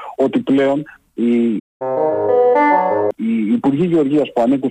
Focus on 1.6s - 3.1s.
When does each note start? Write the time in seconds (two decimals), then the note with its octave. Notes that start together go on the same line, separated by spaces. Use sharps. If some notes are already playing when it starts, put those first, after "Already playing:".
1.81 C3
1.97 D#3
2.11 G#2
2.28 B3
2.55 D4
2.71 F#3
2.90 G#2